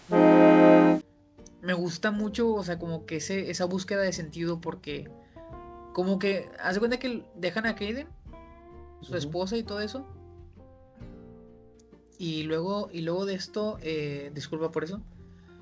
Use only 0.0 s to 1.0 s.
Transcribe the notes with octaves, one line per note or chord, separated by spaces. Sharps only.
F3 G#3 C4 D#4